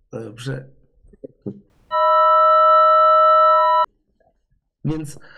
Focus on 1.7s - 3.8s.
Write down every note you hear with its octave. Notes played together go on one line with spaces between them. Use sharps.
D#5 B5 E6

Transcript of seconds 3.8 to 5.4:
Więc,